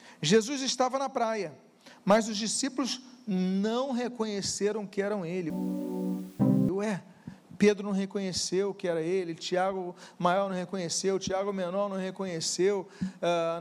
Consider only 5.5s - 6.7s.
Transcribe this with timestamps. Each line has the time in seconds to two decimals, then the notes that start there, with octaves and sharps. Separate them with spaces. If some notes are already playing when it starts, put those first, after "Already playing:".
Already playing: F#3 B3 D4
6.39 C3 D#3 G3 C4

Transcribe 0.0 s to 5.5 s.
Jesus estava na praia, mas os discípulos não reconheceram que eram ele.